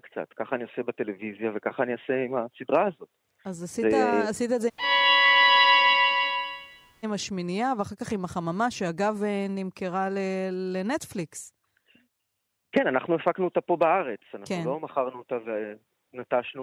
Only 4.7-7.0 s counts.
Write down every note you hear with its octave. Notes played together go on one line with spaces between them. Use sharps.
C#5 B5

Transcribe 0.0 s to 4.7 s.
קצת, ככה אני עושה בטלוויזיה וככה אני אעשה עם הסדרה הזאת. אז עשית, זה... עשית את זה